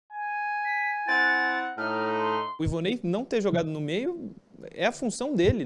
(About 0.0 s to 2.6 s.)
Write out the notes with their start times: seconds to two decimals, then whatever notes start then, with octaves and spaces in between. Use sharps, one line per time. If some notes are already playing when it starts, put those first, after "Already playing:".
0.13 G#5
0.65 B6
1.07 C4 E4 F#5 A6
1.78 A2 D#4 F6
2.18 C6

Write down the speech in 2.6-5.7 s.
O Ivonei não ter jogado no meio é a função dele.